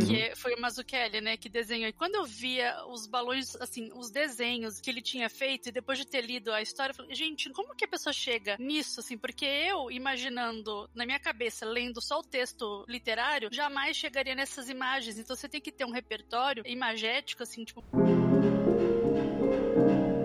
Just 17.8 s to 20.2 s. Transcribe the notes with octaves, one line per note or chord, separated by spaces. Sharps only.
C3 F3 G#3
G#3 C#4 G#4
A#3 F4 A#4
C#3 G#3 D#4
A#3 C#4 G#4 C5
C#3 G3 A#3 D#4